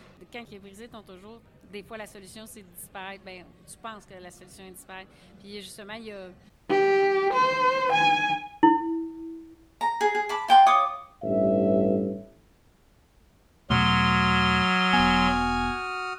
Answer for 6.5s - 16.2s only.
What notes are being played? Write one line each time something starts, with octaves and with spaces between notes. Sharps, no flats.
G4
C5
G#5
E4
A#5
G#4
G#4
A5 B5 D6
F4 G5 C6
F4 C#5 D6 D#6
A1 G2 E5
E2 B2 F#3 A3 F#4 C6 D#6 F6
E1 B3 G#5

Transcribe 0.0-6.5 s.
Quand il est brisé, toujours. Des fois, la solution, c'est de disparaître. Ben, tu penses que la solution est disparaître. Puis justement, il y, a,